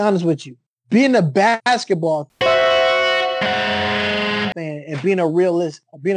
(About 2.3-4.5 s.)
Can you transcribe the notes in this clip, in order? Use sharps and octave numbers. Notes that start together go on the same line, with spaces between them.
F#4 C5 E5
G#3 F#5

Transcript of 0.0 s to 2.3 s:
honest with you. Being a basketball